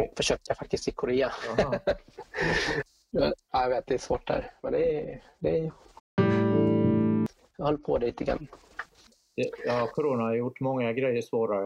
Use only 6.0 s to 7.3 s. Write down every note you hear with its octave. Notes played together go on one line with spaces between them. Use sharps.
A2 G3
E3 A3 D4
A2